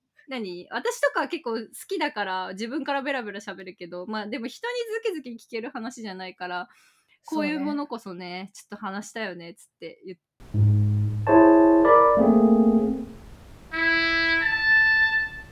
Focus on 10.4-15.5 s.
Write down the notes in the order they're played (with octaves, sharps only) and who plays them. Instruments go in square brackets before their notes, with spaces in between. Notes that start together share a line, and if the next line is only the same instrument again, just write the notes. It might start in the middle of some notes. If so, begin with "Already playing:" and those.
[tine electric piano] G#2
E4 G#4 C5 C#5 A5
A#4 D5 B5
A3 A#3 C4 G#4
[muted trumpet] E4
A5